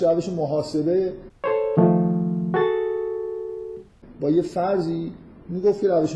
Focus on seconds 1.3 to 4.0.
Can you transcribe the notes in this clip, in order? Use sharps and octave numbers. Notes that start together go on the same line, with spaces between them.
A4 C5 C#5
D#3 F3 A3
F#4 G#4 A4 A6